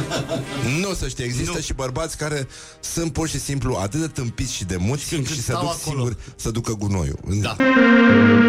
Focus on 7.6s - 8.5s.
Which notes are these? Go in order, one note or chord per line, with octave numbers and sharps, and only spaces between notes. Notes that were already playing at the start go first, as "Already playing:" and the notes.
Already playing: C4
A#3
G#2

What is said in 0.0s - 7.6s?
Nu să știi, există Nu. și bărbați care Sunt pur și simplu atât de tâmpiți și de muți Încât Și se stau duc acolo. singuri să ducă gunoiul în, Da.